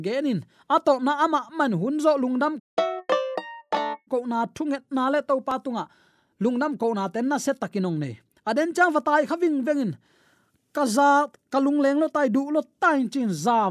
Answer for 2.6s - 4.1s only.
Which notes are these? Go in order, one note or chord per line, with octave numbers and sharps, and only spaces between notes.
F#4 E5
C5 D5
A#5
A3 D4 A#5